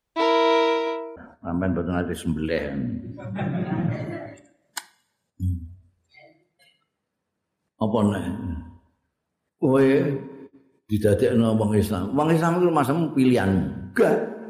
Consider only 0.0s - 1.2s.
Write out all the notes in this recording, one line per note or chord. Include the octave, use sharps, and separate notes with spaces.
E4 A#4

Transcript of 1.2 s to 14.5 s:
sampean boten ati sembelih. Apa nek? Kowe didadekno wong Islam wong Islam iku masem pilihan gak